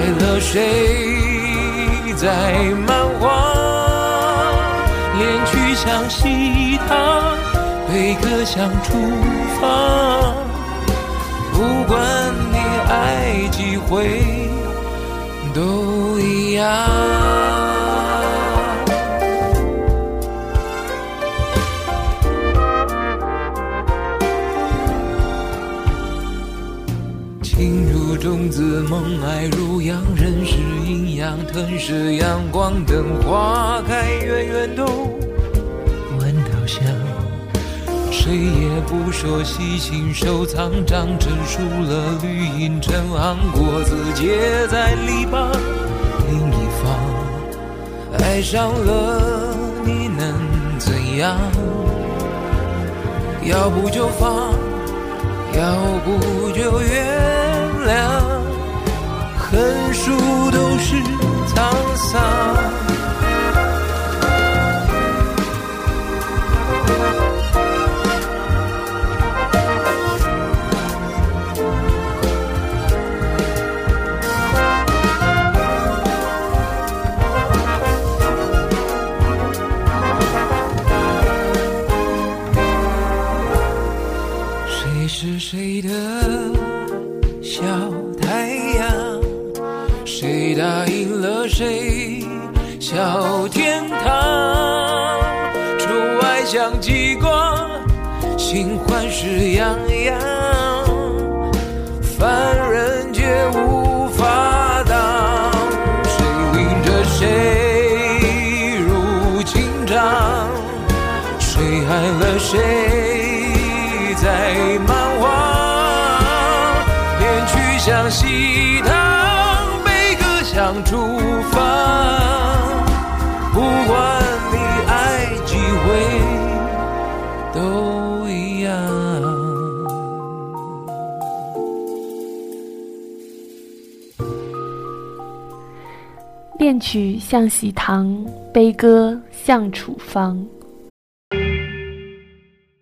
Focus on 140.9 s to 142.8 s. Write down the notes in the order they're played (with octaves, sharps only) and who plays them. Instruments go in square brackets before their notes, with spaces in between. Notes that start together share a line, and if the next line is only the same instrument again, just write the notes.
[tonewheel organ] D#2 D3 F3 G#3 [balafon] G4